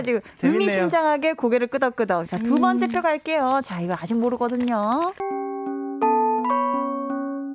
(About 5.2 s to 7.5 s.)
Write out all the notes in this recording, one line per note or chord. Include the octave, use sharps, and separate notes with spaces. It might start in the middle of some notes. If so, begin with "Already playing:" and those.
Already playing: G4 G5
C#4
C#4
B3 A4 A5
B3
B5
C#5 C#6
C#4
C#4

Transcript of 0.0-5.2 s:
지금 재밌네요. 의미심장하게 고개를 끄덕끄덕. 자, 두 번째 표 갈게요. 자, 이거 아직 모르거든요.